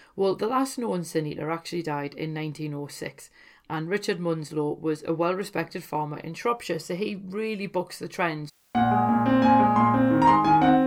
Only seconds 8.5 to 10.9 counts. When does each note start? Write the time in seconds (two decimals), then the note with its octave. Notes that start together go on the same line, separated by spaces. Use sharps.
8.75 A#2 F#5
8.91 G#3
9.09 A#2
9.26 C4
9.42 A#2 G#5
9.59 G#3
9.76 A#2 C6
9.94 C4
10.11 D#3
10.22 A#5
10.27 G#3 C6
10.44 D#3 G#5
10.61 C4 F#5